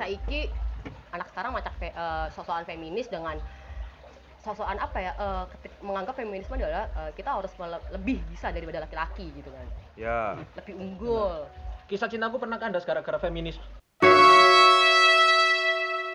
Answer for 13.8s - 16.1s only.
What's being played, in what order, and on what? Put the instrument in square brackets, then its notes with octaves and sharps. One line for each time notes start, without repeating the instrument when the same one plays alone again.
[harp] F#4 C#5 F5 [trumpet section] E5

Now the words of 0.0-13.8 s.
saiki anak sekarang macak fe, eh, sosokan feminis dengan sosokan apa ya eh, ketik- menganggap feminisme adalah eh, kita harus lebih bisa daripada laki-laki gitu kan ya lebih unggul Kisah cintaku pernah kandas gara-gara feminis.